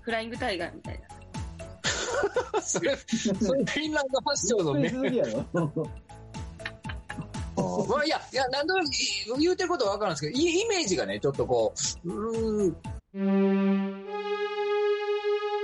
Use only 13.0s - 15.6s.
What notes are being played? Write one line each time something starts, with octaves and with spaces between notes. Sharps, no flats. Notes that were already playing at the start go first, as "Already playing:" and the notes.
G3
G#4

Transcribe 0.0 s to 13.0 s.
フライングタイガーみたいな。それ、それフィンランドファッションのね。まあいや、いや、なんとなく言うてることはわかるんですけど、イイメージがね、ちょっとこう、うーん、